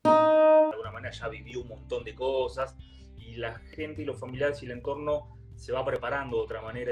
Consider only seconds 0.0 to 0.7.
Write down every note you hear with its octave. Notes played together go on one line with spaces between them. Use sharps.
D#4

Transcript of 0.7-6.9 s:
alguna manera ya vivió un montón de cosas, y la gente y los familiares y el entorno se va preparando de otra manera,